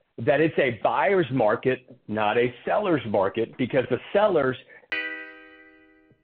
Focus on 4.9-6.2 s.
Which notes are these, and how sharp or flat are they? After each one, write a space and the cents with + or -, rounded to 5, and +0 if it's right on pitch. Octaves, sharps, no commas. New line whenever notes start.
D#4 +20 G4 +0 B4 +0